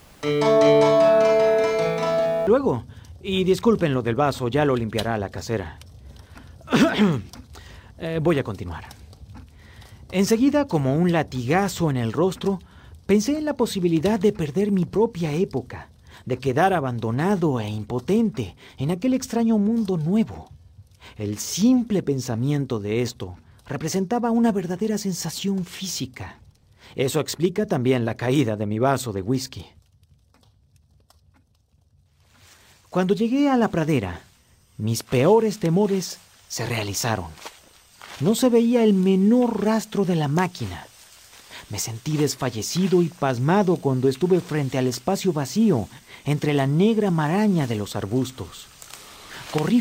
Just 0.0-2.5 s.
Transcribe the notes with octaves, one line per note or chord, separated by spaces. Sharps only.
D3
A3 E4
D3
A3 E4
F#3
C4 E4
F#3
C4
E4
E3
B3 E4
E3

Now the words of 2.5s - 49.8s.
luego. Y disculpen lo del vaso, ya lo limpiará la casera. Eh, voy a continuar. Enseguida, como un latigazo en el rostro, pensé en la posibilidad de perder mi propia época, de quedar abandonado e impotente en aquel extraño mundo nuevo. El simple pensamiento de esto representaba una verdadera sensación física. Eso explica también la caída de mi vaso de whisky. Cuando llegué a la pradera, mis peores temores se realizaron. No se veía el menor rastro de la máquina. Me sentí desfallecido y pasmado cuando estuve frente al espacio vacío entre la negra maraña de los arbustos. Corrí